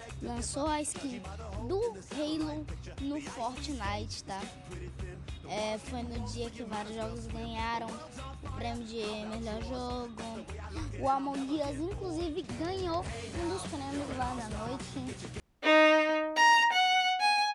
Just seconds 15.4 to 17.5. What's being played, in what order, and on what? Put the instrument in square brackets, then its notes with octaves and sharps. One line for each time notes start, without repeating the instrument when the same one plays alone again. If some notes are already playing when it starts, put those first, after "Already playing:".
[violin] D#4
A#5
F#5
G#5